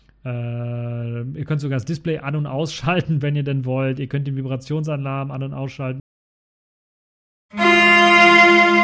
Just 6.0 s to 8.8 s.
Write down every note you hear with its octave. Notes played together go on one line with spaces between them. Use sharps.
G#3 F4